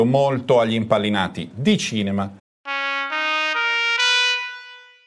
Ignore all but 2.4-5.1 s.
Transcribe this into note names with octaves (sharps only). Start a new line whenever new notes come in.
C#4
D#4
A#4
B4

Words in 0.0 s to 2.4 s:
molto agli impallinati di cinema,